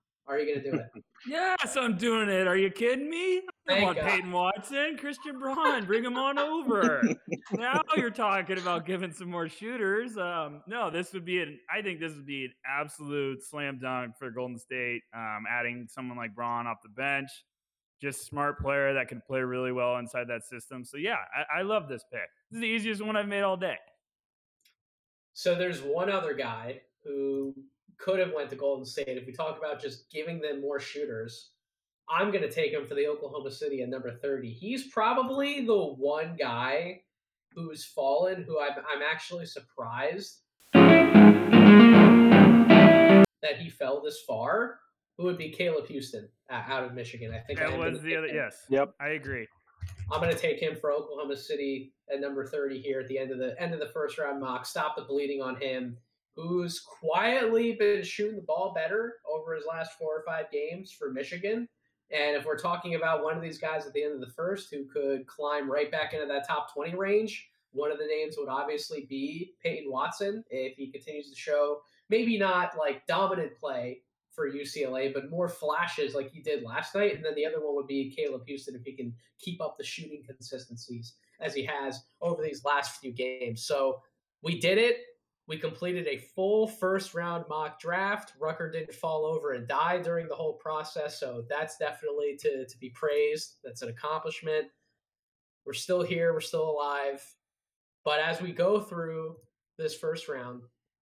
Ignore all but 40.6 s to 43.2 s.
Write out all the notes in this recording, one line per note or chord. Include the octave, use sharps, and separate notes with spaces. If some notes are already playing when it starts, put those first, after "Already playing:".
G#2 F3 G#3 C#4
E4
G#2 F3 G#3
G#2 F3 A#3
G#3
A#3
G#2 F3 G#3
G#2 E3 G3
G#2 E3 G3 E4
G3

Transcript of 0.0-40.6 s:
Are you going to do it? yes, I'm doing it. Are you kidding me? Come on. Peyton Watson, Christian Braun, bring him on over. now you're talking about giving some more shooters. Um, no, this would be an. I think this would be an absolute slam dunk for Golden State. Um, adding someone like Braun off the bench, just smart player that can play really well inside that system. So yeah, I, I love this pick. This is the easiest one I've made all day. So there's one other guy who could have went to Golden State. If we talk about just giving them more shooters, I'm going to take him for the Oklahoma City at number 30. He's probably the one guy who's fallen who I'm, I'm actually surprised